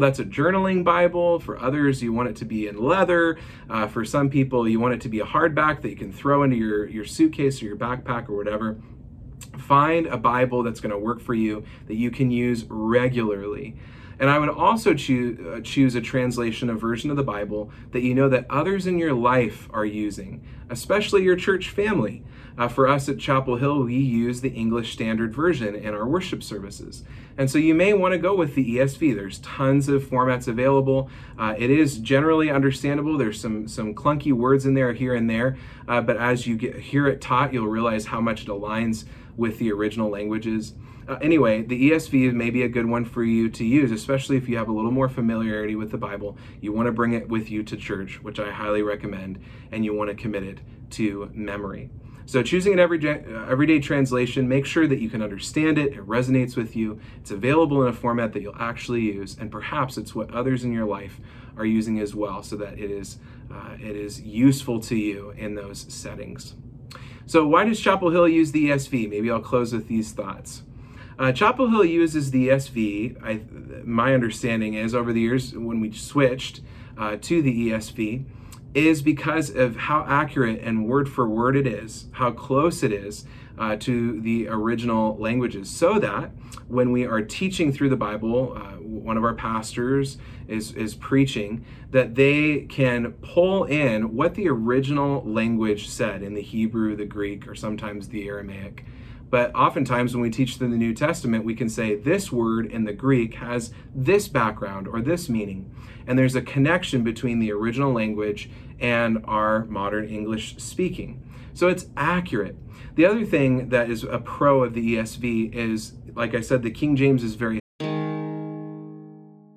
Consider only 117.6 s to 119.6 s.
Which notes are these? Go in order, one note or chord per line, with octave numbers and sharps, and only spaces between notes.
D#3 G#3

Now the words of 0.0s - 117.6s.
that's a journaling Bible. For others, you want it to be in leather. Uh, for some people, you want it to be a hardback that you can throw into your, your suitcase or your backpack or whatever. Find a Bible that's going to work for you that you can use regularly. And I would also choose, uh, choose a translation, a version of the Bible that you know that others in your life are using. especially your church family. Uh, for us at Chapel Hill, we use the English Standard Version in our worship services. And so you may want to go with the ESV. There's tons of formats available. Uh, it is generally understandable. There's some, some clunky words in there here and there, uh, but as you get, hear it taught, you'll realize how much it aligns with the original languages. Uh, anyway, the ESV may be a good one for you to use, especially if you have a little more familiarity with the Bible. You want to bring it with you to church, which I highly recommend, and you want to commit it to memory. So choosing an everyday, uh, everyday translation, make sure that you can understand it, it resonates with you, it's available in a format that you'll actually use, and perhaps it's what others in your life are using as well, so that it is, uh, it is useful to you in those settings. So why does Chapel Hill use the ESV? Maybe I'll close with these thoughts. Uh, Chapel Hill uses the ESV. I, my understanding is over the years when we switched uh, to the ESV, is because of how accurate and word for word it is, how close it is uh, to the original languages, so that when we are teaching through the Bible, uh, one of our pastors is, is preaching, that they can pull in what the original language said in the Hebrew, the Greek, or sometimes the Aramaic. But oftentimes, when we teach through the New Testament, we can say this word in the Greek has this background or this meaning. And there's a connection between the original language and our modern English speaking. So it's accurate. The other thing that is a pro of the ESV is, like I said, the King James is very